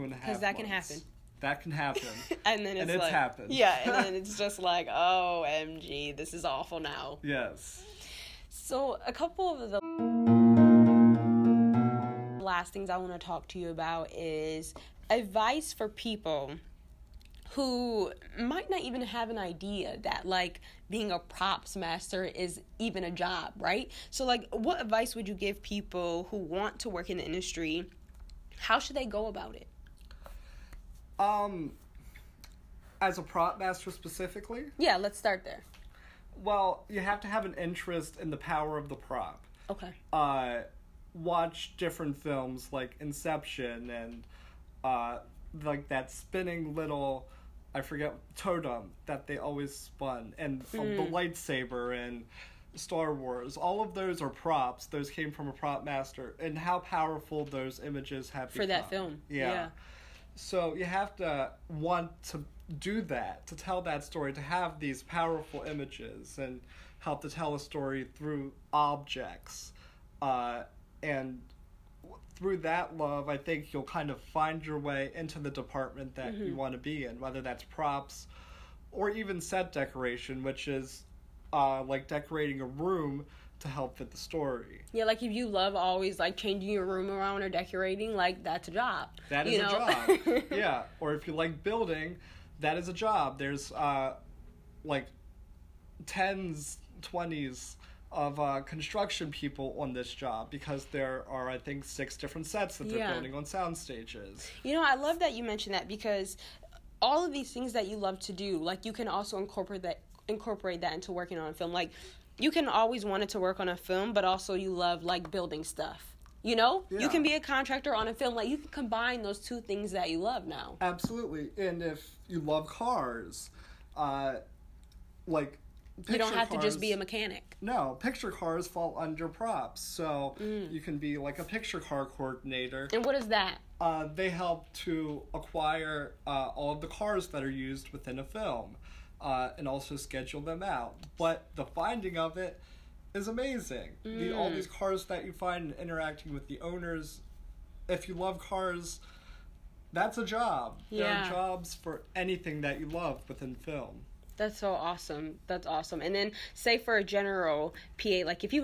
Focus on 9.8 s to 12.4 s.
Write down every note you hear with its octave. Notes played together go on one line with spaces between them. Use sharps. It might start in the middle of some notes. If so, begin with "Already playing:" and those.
Already playing: E4
A#3
A#2
A#2 D#4
A#2
A#2
A#3
B2
B2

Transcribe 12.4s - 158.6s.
last things I want to talk to you about is advice for people who might not even have an idea that like being a props master is even a job, right? So, like, what advice would you give people who want to work in the industry? How should they go about it? um as a prop master specifically Yeah, let's start there. well you have to have an interest in the power of the prop Okay. uh, watch different films like Inception and uh, like that spinning little, I forget, totem that they always spun, and uh, the lightsaber and Star Wars. All of those are props. Those came from a prop master, and how powerful those images have For that film. Yeah. Yeah. So you have to want to do that, to tell that story, to have these powerful images and help to tell a story through objects. Uh, and through that love, I think you'll kind of find your way into the department that you want to be in, whether that's props or even set decoration, which is uh, like decorating a room to help fit the story. Yeah, like if you love always like changing your room around or decorating, like that's a job. That is you a job. yeah. Or if you like building, that is a job. There's uh like tens, twenties of uh, construction people on this job because there are I think six different sets that they're Yeah. building on sound stages. You know, I love that you mentioned that because all of these things that you love to do, like you can also incorporate that incorporate that into working on a film. Like you can always wanted to work on a film, but also you love like building stuff. You know, you can be a contractor on a film. Like you can combine those two things that you love now. Absolutely. And if you love cars, uh like You don't have to just be a mechanic. No, picture cars fall under props. So Mm. you can be like a picture car coordinator. And what is that? uh, they help to acquire uh, all of the cars that are used within a film uh, and also schedule them out. But the finding of it is amazing. The, all Mm. these cars that you find interacting with the owners, if you love cars, that's a job. There are jobs for anything that you love within film. That's so awesome. That's awesome. And then, say for a general PA, like if you